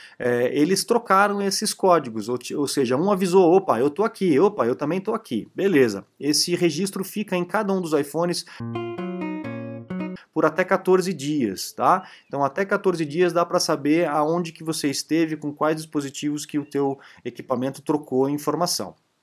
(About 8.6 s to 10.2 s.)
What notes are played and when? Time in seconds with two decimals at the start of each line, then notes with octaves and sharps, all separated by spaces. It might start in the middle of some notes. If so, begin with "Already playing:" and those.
Already playing: A#2
8.75 F4
8.98 F#3 F4
9.21 D#4
9.44 A#2 C#4
9.90 F#3
10.00 D#4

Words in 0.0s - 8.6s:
é, eles trocaram esses códigos, ou, ou, seja, um avisou, opa, eu estou aqui, opa, eu também estou aqui, beleza. Esse registro fica em cada um dos iPhones